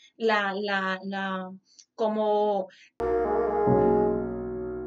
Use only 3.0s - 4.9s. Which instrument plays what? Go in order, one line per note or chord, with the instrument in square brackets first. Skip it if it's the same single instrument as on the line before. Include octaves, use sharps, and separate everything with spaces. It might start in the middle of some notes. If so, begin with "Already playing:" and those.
Already playing: [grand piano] B1 [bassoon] A#3
[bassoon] G#3
A#3
G#3
[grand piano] B1 B2 F#3 A#3 C#4